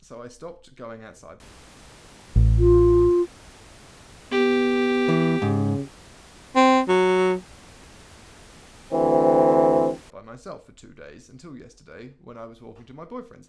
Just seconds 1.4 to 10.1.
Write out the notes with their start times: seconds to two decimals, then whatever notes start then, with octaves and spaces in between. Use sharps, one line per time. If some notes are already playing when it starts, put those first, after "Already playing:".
2.36 A1
2.58 F4
4.32 B3 G4
5.09 E3
5.42 G#2 C#3
6.56 C4
6.88 F#3
8.93 D2 E3 C4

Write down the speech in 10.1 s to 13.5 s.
by myself for two days until yesterday when I was walking to my boyfriend's